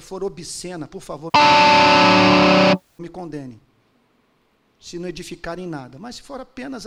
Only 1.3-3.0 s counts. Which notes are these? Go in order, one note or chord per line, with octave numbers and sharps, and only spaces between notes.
F#3 D4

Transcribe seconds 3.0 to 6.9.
me condene. Se não edificar em nada. Mas se for apenas